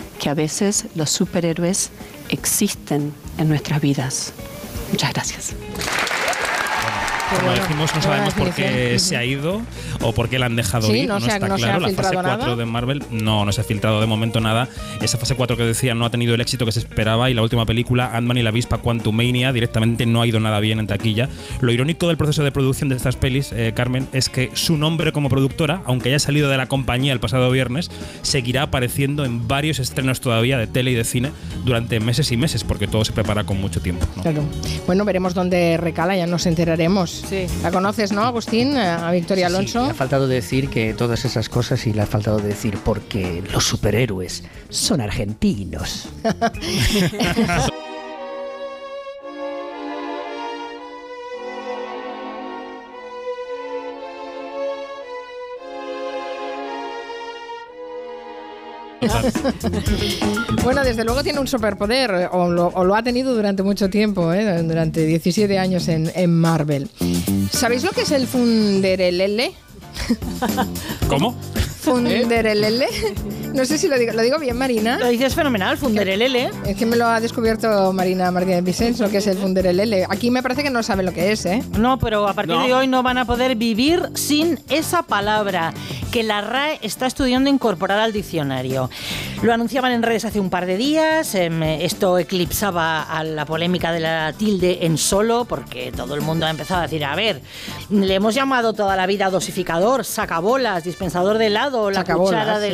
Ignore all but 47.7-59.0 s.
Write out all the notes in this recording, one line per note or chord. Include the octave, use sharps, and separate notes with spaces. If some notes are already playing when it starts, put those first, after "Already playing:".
Already playing: B3 D#4 G4 D#5
C#5
D4 F4 G#4 C#5
B4
A#4
B4
A3 C4 D#4 F#4
A#4
B4
C#4 F4 A4
C5
C#5
B4
C#4 F4 G#4 C5
A#4
A#3 D#4 G#4 B4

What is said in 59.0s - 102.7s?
Bueno, desde luego tiene un superpoder, eh, o lo, o lo ha tenido durante mucho tiempo, ¿eh? durante 17 años en, en Marvel. ¿Sabéis lo que es el Funderelele? ¿Cómo? Funderelele. No sé si lo digo, ¿lo digo bien, Marina. Lo dices fenomenal, Funderelele. Es que me lo ha descubierto Marina Martínez Vicens, lo que es el Funderelele. Aquí me parece que no sabe lo que es, ¿eh? No, pero a partir No. de hoy no van a poder vivir sin esa palabra que la RAE está estudiando incorporar al diccionario. Lo anunciaban en redes hace un par de días, em, esto eclipsaba a la polémica de la tilde en solo, porque todo el mundo ha empezado a decir, a ver, le hemos llamado toda la vida dosificador, sacabolas, dispensador de helado, la Sacabolas, cuchara del